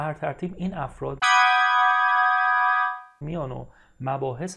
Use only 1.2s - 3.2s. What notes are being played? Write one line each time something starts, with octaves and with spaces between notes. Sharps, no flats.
F#5 B5 D6 D#6 G6 G#6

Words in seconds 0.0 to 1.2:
هر ترتیب این افراد